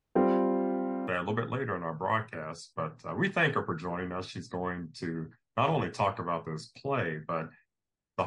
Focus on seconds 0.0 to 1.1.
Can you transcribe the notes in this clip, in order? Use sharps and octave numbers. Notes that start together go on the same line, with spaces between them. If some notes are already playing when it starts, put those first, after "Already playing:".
G3 C4 F4